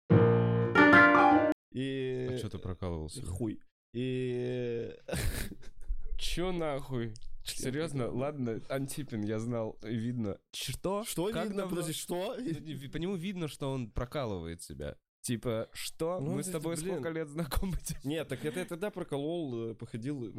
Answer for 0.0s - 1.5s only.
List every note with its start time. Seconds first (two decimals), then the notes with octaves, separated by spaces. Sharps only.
0.10 A#1 F3 A#3
0.75 D4 A#4
0.93 F4 F6 G6 B6
1.15 G5 G#5 D6
1.31 D4 D#4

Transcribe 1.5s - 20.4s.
И... А что ты прокалывался? Хуй. И... Чё нахуй? Серьезно? Ладно, Антипин я знал, и видно. Что? Что Как видно? давно? Подожди, что? По нему видно, что он прокалывает себя. Типа, что? Ну, Мы с тобой блин. сколько лет знакомы? Нет, так это я тогда проколол, э, походил.